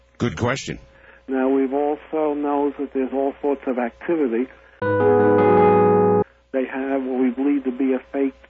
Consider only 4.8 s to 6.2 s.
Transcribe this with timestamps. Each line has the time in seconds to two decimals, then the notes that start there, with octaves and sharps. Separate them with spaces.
4.82 G#2 B4
5.00 B3 G#4
5.19 G#2 B4
5.38 F#3 G#4
5.57 G#4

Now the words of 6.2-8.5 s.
They have what we believe to be a fake